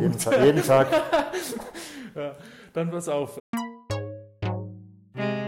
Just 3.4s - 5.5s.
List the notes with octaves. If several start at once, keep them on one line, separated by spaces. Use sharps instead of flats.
A#3 B5
G#2 C#5
G#2 F#3
C3 G#3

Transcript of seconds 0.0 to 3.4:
Jeden, Tag. Jeden Tag. ja, dann pass auf.